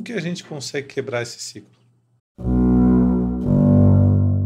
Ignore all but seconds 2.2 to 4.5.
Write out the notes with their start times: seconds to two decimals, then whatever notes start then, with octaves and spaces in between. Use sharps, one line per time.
2.41 B1
3.43 G1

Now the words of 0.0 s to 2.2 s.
que a gente consegue quebrar esse ciclo?